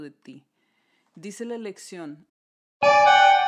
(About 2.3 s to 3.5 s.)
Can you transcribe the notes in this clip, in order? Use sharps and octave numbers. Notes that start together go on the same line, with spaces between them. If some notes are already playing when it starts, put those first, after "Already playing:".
D5 G#5
F#5 G5